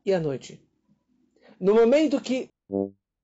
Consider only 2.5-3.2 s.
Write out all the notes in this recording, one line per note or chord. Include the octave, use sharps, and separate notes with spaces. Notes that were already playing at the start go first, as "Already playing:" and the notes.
G2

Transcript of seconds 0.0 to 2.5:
e a noite. No momento que